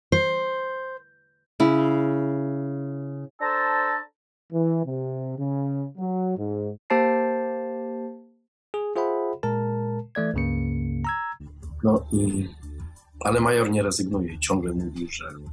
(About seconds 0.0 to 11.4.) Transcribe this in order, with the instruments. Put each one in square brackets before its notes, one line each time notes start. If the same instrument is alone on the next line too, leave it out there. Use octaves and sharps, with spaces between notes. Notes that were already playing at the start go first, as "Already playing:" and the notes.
[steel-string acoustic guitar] C5
[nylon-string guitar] C#3 E4
[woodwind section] D4 A4 C5 A5 A#5
[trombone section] E3
C3
C#3
F#3
G#2
[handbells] A#3 G4 C5 A5 A6 C7
[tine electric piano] G#4
F4 G#4 C5 E5 F#5 B5
A#2 G#3 A#4 A5
E3 A3 D5 G#6
C#2 G2 C#3 A#3 C#7
A#5 E6 G#6